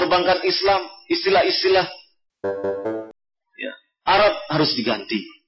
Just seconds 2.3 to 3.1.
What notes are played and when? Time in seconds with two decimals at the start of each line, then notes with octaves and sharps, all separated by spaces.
2.44 G2
2.64 G2
2.85 A2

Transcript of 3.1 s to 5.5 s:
ya, Arab harus diganti.